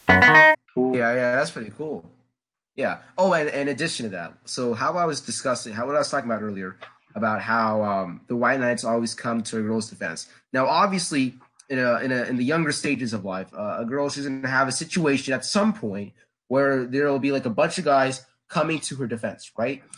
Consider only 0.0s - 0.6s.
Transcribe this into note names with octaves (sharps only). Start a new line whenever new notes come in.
F#2 B3
B3
D#3
D#4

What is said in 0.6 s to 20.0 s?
Cool. Yeah, yeah, that's pretty cool. Yeah. Oh, and in addition to that, so how I was discussing, how what I was talking about earlier about how um, the white knights always come to a girl's defense. Now, obviously, in a in a in the younger stages of life, uh, a girl she's going to have a situation at some point where there will be like a bunch of guys coming to her defense, right?